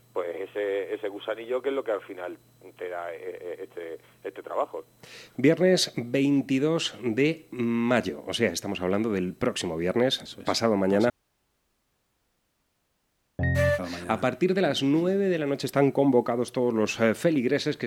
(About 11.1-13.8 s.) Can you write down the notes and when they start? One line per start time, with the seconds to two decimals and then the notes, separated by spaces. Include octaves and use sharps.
13.39 F2 C3 A#6
13.56 D5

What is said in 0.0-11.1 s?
pues ese, ese gusanillo que es lo que al final te da eh, eh, este, este trabajo. Viernes 22 de mayo, o sea, estamos hablando del próximo viernes, pasado, mañana.